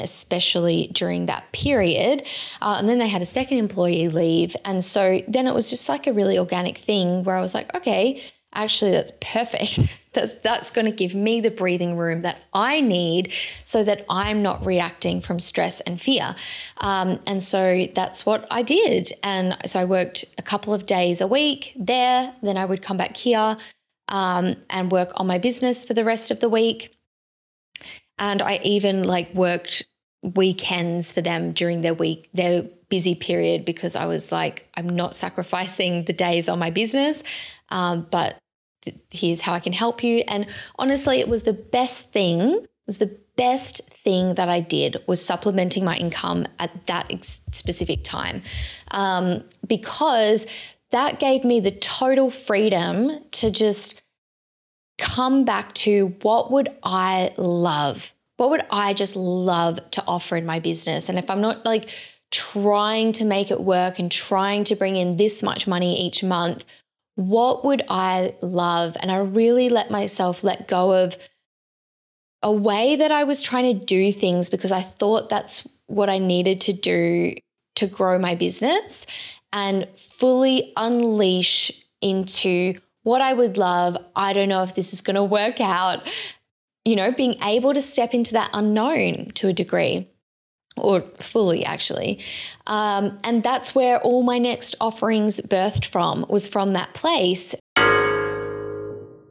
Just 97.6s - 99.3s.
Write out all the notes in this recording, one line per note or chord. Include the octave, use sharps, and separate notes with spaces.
G#1 F3 A#3 C#4 F#5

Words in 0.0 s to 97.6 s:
especially during that period. Uh, and then they had a second employee leave. And so then it was just like a really organic thing where I was like, okay, actually, that's perfect. That's, that's going to give me the breathing room that I need so that I'm not reacting from stress and fear. Um, and so that's what I did. And so I worked a couple of days a week there. Then I would come back here um, and work on my business for the rest of the week. And I even like worked weekends for them during their week, their busy period, because I was like, I'm not sacrificing the days on my business, um, but here's how I can help you. And honestly, it was the best thing, was the best thing that I did was supplementing my income at that ex- specific time um, because that gave me the total freedom to just come back to what would I love? What would I just love to offer in my business? And if I'm not like trying to make it work and trying to bring in this much money each month, what would I love? And I really let myself let go of a way that I was trying to do things because I thought that's what I needed to do to grow my business and fully unleash into what I would love. I don't know if this is going to work out. You know, being able to step into that unknown to a degree or fully actually. Um, and that's where all my next offerings birthed from, was from that place.